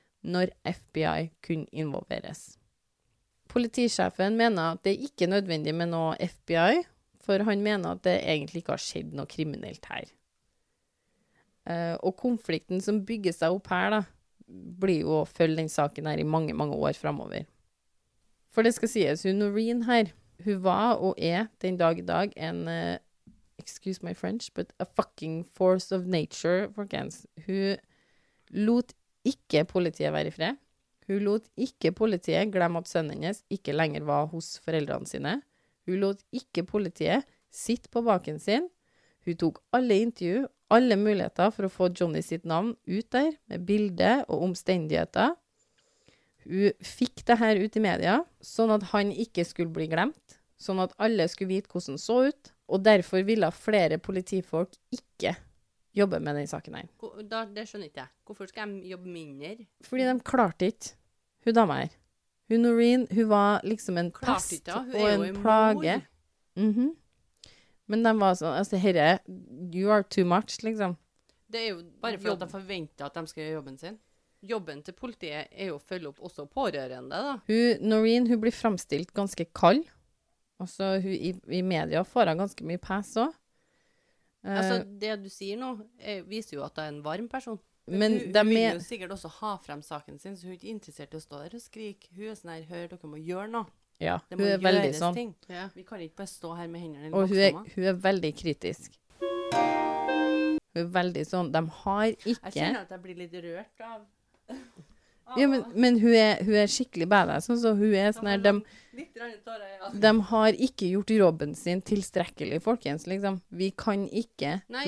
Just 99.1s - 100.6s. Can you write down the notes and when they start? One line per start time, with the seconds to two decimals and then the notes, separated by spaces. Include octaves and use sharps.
99.21 F4 C#5
99.52 A#3 D#4 G4
100.08 D#4 C5